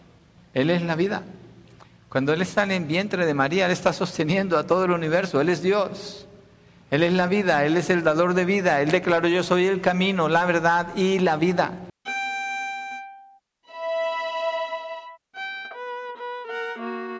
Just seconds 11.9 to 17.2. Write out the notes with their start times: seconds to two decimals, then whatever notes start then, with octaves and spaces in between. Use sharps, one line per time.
12.06 G5
13.70 E5 B5
15.36 G5
15.74 B4
16.18 B4
16.48 A#4 F#5
16.79 A#3 F#4